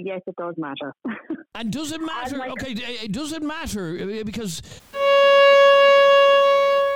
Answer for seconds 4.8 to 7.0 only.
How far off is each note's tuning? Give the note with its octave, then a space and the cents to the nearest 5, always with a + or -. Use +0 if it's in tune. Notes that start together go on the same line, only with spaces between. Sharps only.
C#5 +10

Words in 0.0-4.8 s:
Yes, it does matter. And does it matter? like- okay, uh, does it matter? Uh, Because